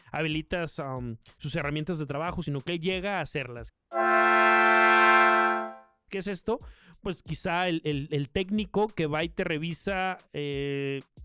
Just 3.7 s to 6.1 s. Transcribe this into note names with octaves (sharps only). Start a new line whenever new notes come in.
A3 F4 C5 E5 G5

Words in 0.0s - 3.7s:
habilitas um, sus herramientas de trabajo, sino que él llega a hacerlas.